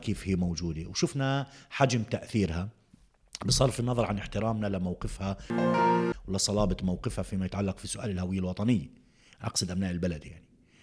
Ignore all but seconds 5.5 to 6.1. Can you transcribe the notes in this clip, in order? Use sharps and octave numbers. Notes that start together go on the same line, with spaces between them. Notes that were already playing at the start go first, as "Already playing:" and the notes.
Already playing: A#2 F3
C5
A#2 F3 A#4